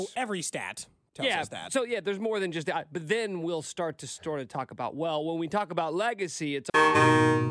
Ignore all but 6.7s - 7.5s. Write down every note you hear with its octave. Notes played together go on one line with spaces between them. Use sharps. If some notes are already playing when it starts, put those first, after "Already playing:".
D#3 G4 A5 C#6
G#2 B2 D#3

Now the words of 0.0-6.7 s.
there's, every stat tells yeah, us that. so yeah, there's more than just that. But then we'll start to sort of talk about well, when we talk about legacy, it's